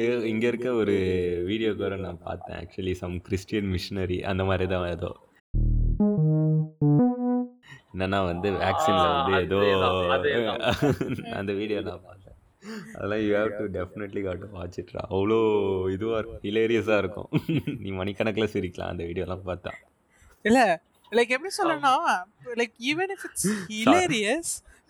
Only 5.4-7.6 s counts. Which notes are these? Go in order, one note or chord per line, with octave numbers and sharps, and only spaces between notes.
D#1
G#3
D#3
D3
B3